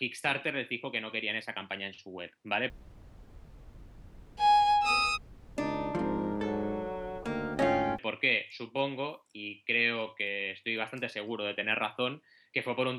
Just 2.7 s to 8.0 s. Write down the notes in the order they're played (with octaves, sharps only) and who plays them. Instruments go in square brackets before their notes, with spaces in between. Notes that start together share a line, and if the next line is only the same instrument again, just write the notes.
[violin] G#5
D#6 E6
[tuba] C#2 [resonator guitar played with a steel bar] D4 [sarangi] D#4
[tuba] G#2 [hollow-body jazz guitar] F3 C4 [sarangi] A#4
[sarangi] F#3 [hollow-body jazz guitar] A4
[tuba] D2 [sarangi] D#3 [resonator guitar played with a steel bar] A#3
[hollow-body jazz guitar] G#2 A3 D#5 [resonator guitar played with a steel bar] C#4 F4 [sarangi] G5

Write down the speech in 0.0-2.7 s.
Kickstarter les dijo que no querían esa campaña en su web, ¿vale?